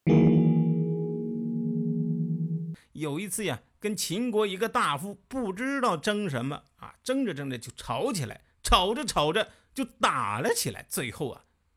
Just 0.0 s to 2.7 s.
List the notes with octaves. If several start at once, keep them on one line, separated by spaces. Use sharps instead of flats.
D#3 E3 F#3 A#3 G#4